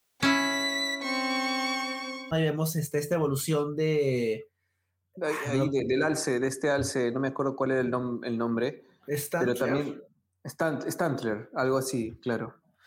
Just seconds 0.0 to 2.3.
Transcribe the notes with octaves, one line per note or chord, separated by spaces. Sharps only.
C#4 E4 B6
C4 C#6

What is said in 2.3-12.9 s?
Ahí vemos este, esta evolución de... del alce, de este alce, no me acuerdo cuál es el, el nombre, pero también... Stantler, algo así, claro.